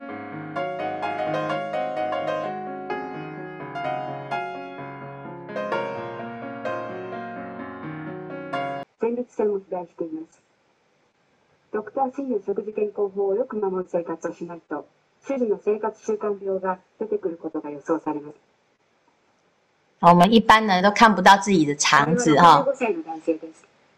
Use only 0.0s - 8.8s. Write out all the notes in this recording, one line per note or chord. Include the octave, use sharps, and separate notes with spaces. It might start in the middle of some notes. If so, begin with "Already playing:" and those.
Already playing: A#3 C#4
G#2
D#3
F#3 C#5 F5
G#2 D#5 F#5
G#2 F5 G#5
D#5 F#5
D#3
C5 D#5
G#3 C#5 F5
C4 D#5 F#5
G#2 D#5 F#5
C#5 F5
D#3
C5 D#5
G#3 F#4
C#4
F2 G#4
D#3
F#3
C#2
F5
C#2 D#5 F#5
C#3
F#3 F5 G#5
C#4
C#2
C#3
F3
G#3
C5 D#5
C2 A#4 C#5
A#2
A#3
C#4
A#2 C5 D#5
F#3
A#3
F#2
F#2
D#3
F#3
C#4
C#2 C#5 F5